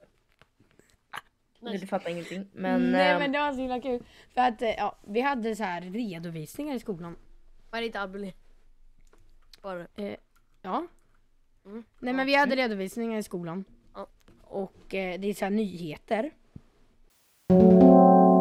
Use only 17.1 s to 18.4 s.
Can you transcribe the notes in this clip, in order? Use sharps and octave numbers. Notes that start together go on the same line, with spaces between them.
F#3
A3
F#3
C4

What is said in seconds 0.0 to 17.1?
du fattar ingenting. Men, nej ehm, men det var så himla kul. För att eh, ja, vi hade så här redovisningar i skolan. Var det inte Amelie? Var det? Ja. Mm. Nej men vi hade redovisningar i skolan. Och eh, det är så här nyheter.